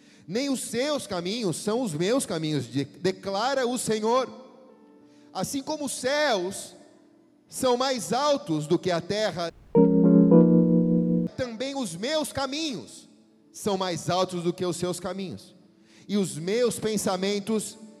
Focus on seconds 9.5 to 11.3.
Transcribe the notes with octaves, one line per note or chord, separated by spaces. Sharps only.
F3 G#3 C#4 A#4
F3 G#3 C#4
F3 A#3 D#4 B4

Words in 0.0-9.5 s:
nem os seus caminhos são os meus caminhos, declara o Senhor. Assim como os céus são mais altos do que a terra,